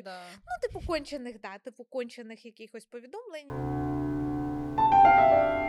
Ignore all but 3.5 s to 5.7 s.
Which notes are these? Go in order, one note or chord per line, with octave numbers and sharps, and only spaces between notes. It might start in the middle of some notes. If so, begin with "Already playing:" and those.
Already playing: D2 C3
A5
G5
F5
E5
D5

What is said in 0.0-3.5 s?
ну, типу кончених, да, типу кончених якихось повідомлень.